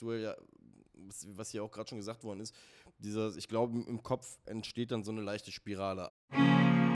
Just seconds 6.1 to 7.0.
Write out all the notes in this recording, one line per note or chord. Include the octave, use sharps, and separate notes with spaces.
C#3 F3 A#3 C#4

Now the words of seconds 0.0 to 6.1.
du ja, was, hier auch gerade schon gesagt worden ist. Dieser, ich glaube, im Kopf entsteht dann so eine leichte Spirale.